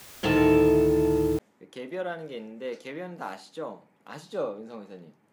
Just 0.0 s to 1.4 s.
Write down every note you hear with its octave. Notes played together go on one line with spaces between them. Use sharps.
D2 A2 D#3 A4 A5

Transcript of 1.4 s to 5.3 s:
갭이어라는 게 있는데 갭이어는 다 아시죠? 아시죠 윤성 회사님?